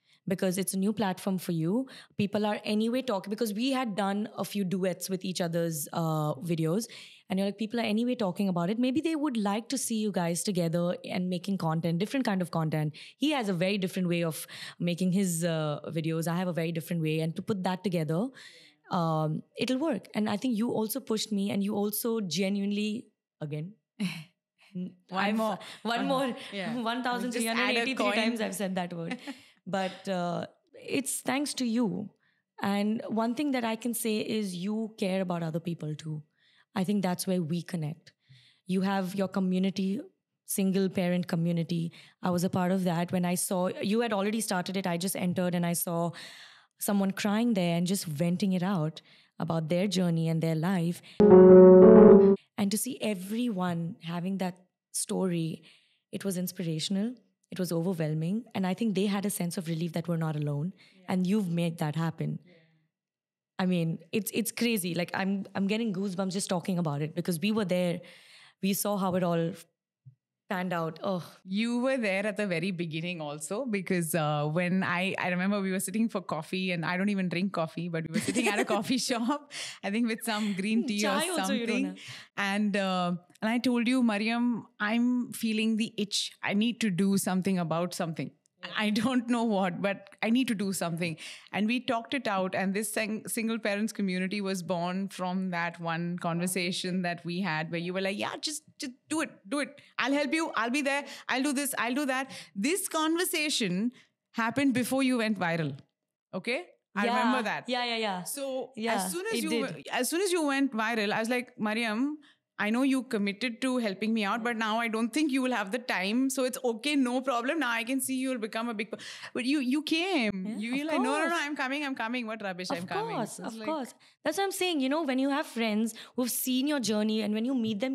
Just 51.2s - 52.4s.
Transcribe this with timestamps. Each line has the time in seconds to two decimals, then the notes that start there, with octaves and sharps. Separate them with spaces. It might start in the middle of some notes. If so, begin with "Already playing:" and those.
Already playing: F#3 G#3
51.30 F#3
51.49 F#3
51.82 A3
51.95 G#3
52.08 G3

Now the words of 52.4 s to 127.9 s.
And to see everyone having that story, it was inspirational. It was overwhelming. And I think they had a sense of relief that we're not alone. And you've made that happen. I mean, it's it's crazy. Like I'm I'm getting goosebumps just talking about it because we were there. We saw how it all panned out. Oh, You were there at the very beginning also because uh, when I I remember we were sitting for coffee and I don't even drink coffee, but we were sitting at a coffee shop, I think with some green tea or Chai also something, and uh, and I told you, Mariyam, I'm feeling the itch. I need to do something about something. I don't know what, but I need to do something. And we talked it out. And this sing- single parents community was born from that one conversation that we had where you were like, yeah, just, just do it, do it. I'll help you. I'll be there. I'll do this. I'll do that. This conversation happened before you went viral. Okay. I yeah. remember that. Yeah, yeah, yeah. So Yeah, as soon as you did. as soon as you went viral, I was like, Mariyam, I know you committed to helping me out, but now I don't think you will have the time. So it's okay, no problem. Now I can see you will become a big. per- But you you came. you of were like, no, no, no. I'm coming. I'm coming. What rubbish? I'm of coming. course, of like- course. That's what I'm saying. You know, when you have friends who've seen your journey and when you meet them,